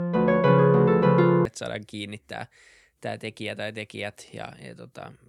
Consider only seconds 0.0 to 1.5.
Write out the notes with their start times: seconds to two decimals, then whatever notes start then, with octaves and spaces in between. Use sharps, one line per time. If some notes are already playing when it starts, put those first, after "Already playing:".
Already playing: F3
0.13 D2 B4
0.28 C#5
0.43 C#3 F3 B4
0.58 G#4
0.74 D2
0.87 A4
1.02 C#3 F3 B4
1.18 F4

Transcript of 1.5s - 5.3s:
että saadaan kiinni tämä, tämä tekijä tai tekijät ja, ja tota,